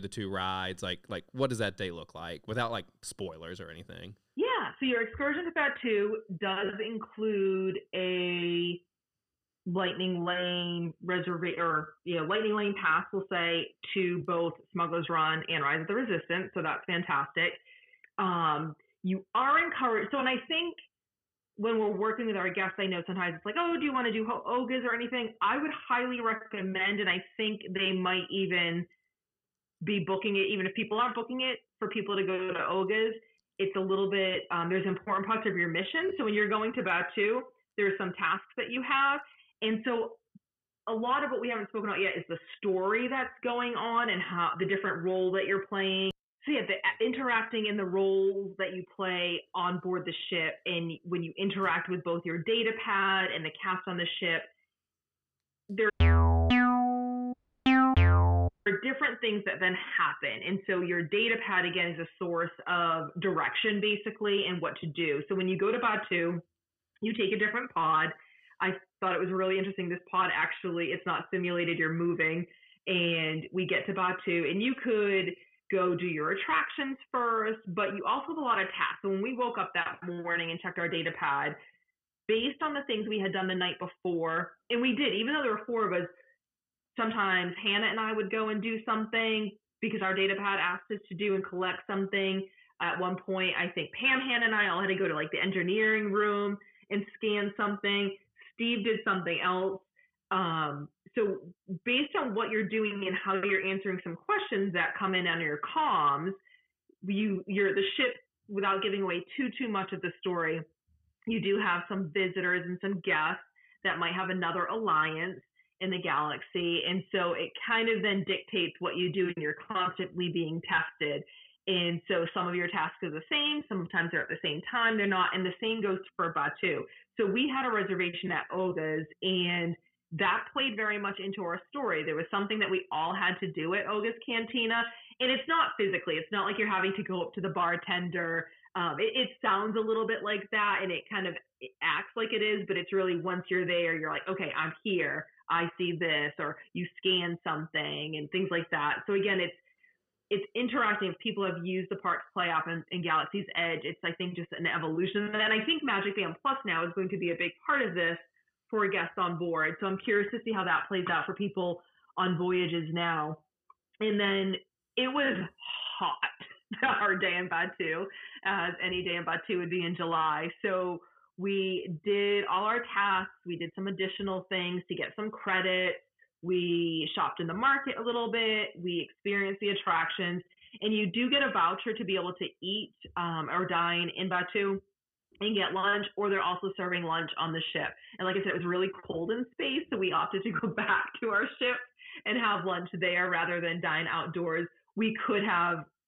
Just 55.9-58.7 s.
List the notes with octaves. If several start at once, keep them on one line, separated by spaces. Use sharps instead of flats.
E2
B3
C4
F2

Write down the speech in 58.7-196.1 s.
are different things that then happen. And so your data pad again is a source of direction basically and what to do. So when you go to Batuu, you take a different pod. I thought it was really interesting. This pod actually, it's not simulated, you're moving. And we get to Batuu, and you could go do your attractions first, but you also have a lot of tasks. So when we woke up that morning and checked our data pad, based on the things we had done the night before, and we did, even though there were four of us, sometimes Hannah and I would go and do something because our data pad asked us to do and collect something. At one point, I think Pam, Hannah, and I all had to go to like the engineering room and scan something. Steve did something else. Um, so based on what you're doing and how you're answering some questions that come in on your comms, you you're the ship without giving away too too much of the story. You do have some visitors and some guests that might have another alliance in the galaxy, and so it kind of then dictates what you do, and you're constantly being tested. And so some of your tasks are the same, sometimes they're at the same time, they're not, and the same goes for Batuu. So we had a reservation at Oga's, and that played very much into our story. There was something that we all had to do at Oga's Cantina, and it's not physically. It's not like you're having to go up to the bartender. Um, it, it sounds a little bit like that, and it kind of it acts like it is, but it's really once you're there, you're like, okay, I'm here. I see this, or you scan something and things like that. So again, it's it's interesting if people have used the Parks Play App in, in Galaxy's Edge. It's I think just an evolution, and I think Magic Band Plus now is going to be a big part of this for guests on board. So I'm curious to see how that plays out for people on voyages now. And then it was hot our day in Batuu, as any day in Batuu would be in July. So we did all our tasks. We did some additional things to get some credit. We shopped in the market a little bit. We experienced the attractions. And you do get a voucher to be able to eat um, or dine in Batuu and get lunch, or they're also serving lunch on the ship. And like I said, it was really cold in space, so we opted to go back to our ship and have lunch there rather than dine outdoors. We could have